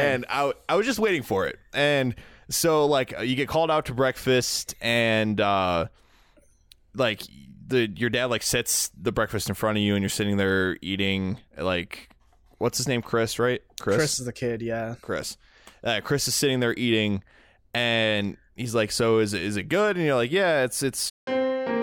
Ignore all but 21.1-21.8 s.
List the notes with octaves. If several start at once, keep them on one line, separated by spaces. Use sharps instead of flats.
C4
A#3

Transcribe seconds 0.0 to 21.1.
And I, I was just waiting for it. And so, like, you get called out to breakfast, and uh, like the your dad like sets the breakfast in front of you, and you're sitting there eating. Like, what's his name? Chris, right? Chris chris is the kid. Yeah, Chris. Uh, Chris is sitting there eating, and he's like, "So is it is it good?" And you're like, "Yeah, it's it's